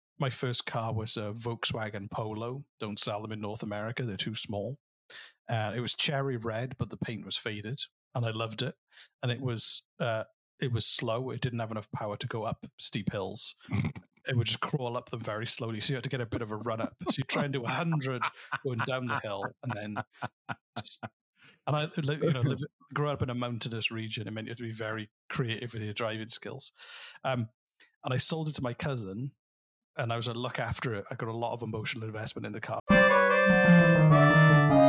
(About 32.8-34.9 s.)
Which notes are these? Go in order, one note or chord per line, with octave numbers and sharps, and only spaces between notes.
G3 C5 D5
B4 C#5
C5 D5
F#3
F3
E3
D#3
D3 D5 E5
D#3
D3
C#3 D#5 F5